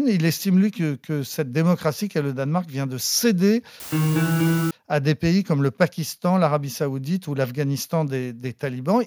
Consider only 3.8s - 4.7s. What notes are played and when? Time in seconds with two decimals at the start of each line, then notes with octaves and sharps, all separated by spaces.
3.92 D#3
4.16 E3
4.40 E3